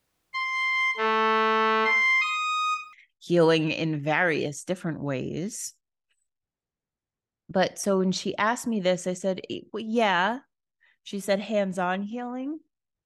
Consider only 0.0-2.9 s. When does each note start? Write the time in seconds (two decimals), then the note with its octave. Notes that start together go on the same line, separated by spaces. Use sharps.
0.34 C6
0.97 A3
1.85 C6
2.21 D#6